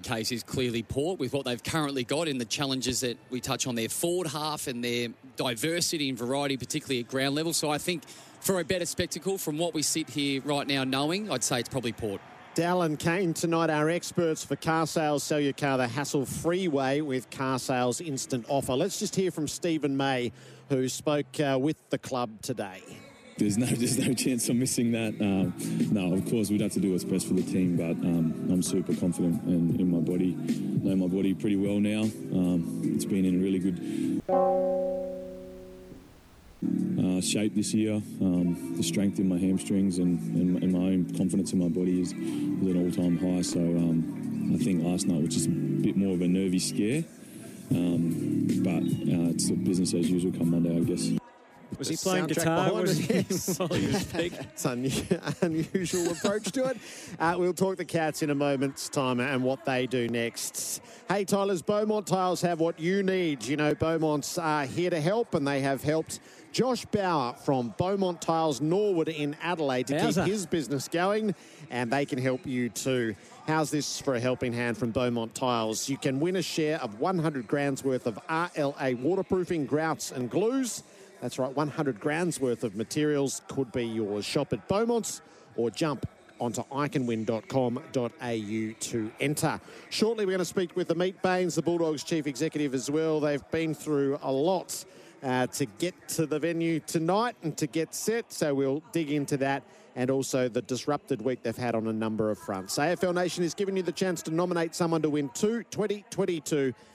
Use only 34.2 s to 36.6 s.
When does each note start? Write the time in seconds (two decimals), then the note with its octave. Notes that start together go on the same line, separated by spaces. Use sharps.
34.29 F#3 C4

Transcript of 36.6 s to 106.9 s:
uh, shape this year. Um, the strength in my hamstrings and, and, and, my own confidence in my body is, is an all-time high. So um, I think last night was just a bit more of a nervy scare. Um, but uh, it's a business as usual come Monday, I guess. Was he playing guitar? Was he, while he was It's an unusual approach to it. Uh, we'll talk the Cats in a moment's time and what they do next. Hey, Tyler's Beaumont Tiles have what you need. You know, Beaumont's are here to help, and they have helped Josh Bauer from Beaumont Tiles Norwood in Adelaide to Bowser. keep his business going, and they can help you too. How's this for a helping hand from Beaumont Tiles? You can win a share of 100 grams worth of RLA waterproofing, grouts, and glues. That's right, 100 grams worth of materials could be yours. Shop at Beaumont's or jump onto icanwin.com.au to enter. Shortly, we're going to speak with the Meat Bains, the Bulldogs chief executive as well. They've been through a lot uh, to get to the venue tonight and to get set, so we'll dig into that and also the disrupted week they've had on a number of fronts. AFL Nation is giving you the chance to nominate someone to win two 2022